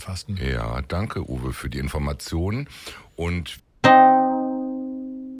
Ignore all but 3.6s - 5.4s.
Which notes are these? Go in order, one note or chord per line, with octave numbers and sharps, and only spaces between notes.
C4 D#4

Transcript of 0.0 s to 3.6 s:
Fasten. Ja, danke Uwe für die Informationen. Und